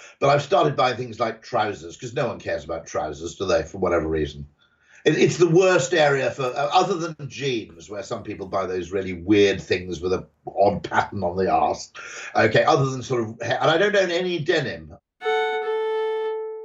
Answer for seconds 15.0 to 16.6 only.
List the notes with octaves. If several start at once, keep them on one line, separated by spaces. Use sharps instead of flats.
A4 F#5
A4